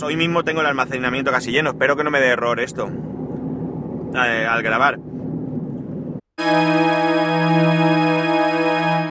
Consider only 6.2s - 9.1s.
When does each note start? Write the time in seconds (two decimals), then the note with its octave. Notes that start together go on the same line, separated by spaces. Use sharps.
6.38 E3 D#4 G#5 G#6 D#7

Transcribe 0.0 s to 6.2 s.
Hoy mismo tengo el almacenamiento casi lleno, espero que no me dé error esto eh, al grabar.